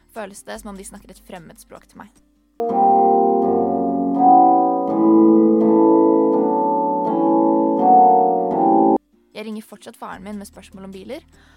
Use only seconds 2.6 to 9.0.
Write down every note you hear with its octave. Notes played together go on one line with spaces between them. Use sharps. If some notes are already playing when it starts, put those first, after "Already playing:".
Already playing: A#3 D#4
A#2 G3 C4
F#2 C#3 F3
F#3 B3 E4 G4
A2 E3 G#3
C#3 E3 A3
F#3 B3 D4
E3 A3 C#4
B2 F#3 A#3 D4
C3 E3 A3 C#4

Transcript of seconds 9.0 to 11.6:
Jeg ringer fortsatt faren min med spørsmål om biler,